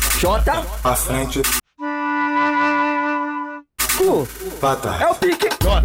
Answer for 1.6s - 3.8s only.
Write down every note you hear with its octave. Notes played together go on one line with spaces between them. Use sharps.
D4 B5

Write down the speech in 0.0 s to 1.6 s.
Jota, Pra frente,